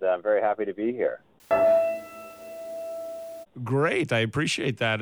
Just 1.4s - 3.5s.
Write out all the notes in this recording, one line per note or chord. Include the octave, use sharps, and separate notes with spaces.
E5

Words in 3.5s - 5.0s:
Great. I appreciate that.